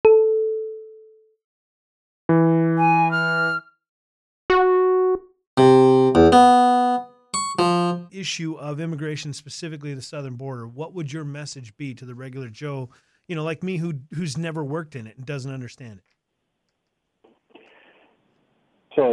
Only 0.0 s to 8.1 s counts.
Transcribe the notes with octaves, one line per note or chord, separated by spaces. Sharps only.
A4
E3
G#5
F6
F#4
C3
E2
B3
C#6
F3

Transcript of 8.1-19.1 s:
issue of immigration, specifically the southern border, what would your message be to the regular Joe, you know, like me, who who's never worked in it and doesn't understand it? So,